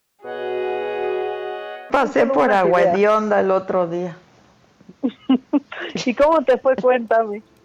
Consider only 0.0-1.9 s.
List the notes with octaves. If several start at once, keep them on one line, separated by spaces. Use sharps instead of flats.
B2 F#4 G#4 C#5 D#5 F#5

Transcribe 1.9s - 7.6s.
pasé por agua onda el otro día. ¿Y cómo te fue? Cuéntame.